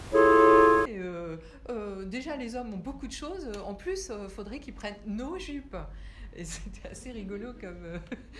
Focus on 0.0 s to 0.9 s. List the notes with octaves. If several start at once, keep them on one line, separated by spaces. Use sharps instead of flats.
E4 F4 G#4 A4 C#5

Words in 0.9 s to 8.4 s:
Euh, euh, déjà, les hommes ont beaucoup de choses. En plus, il faudrait qu'ils prennent nos jupes. Et c'était assez rigolo comme,